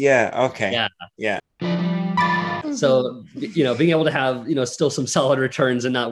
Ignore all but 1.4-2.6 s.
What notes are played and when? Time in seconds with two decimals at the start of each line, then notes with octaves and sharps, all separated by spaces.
1.62 D3 F3 E4 D5
1.79 G3
2.17 G#2 D#3 F4 B5 D6 A6